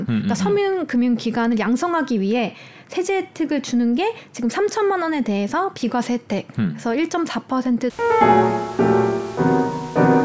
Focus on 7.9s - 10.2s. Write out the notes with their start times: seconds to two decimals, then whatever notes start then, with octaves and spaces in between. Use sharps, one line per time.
7.99 A#4
8.10 A4
8.21 A#2 F#3 A3 G#4
8.79 A#2 F#3 A3 G4
9.37 C3 D#3 F#3 B3
9.96 C3 D#3 F#3 B3 D4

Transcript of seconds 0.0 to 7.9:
음, 그러니까 음. 서민 금융 기관을 양성하기 위해 세제 혜택을 주는 게 지금 3천만 원에 대해서 비과세 혜택 음. 그래서 1.4%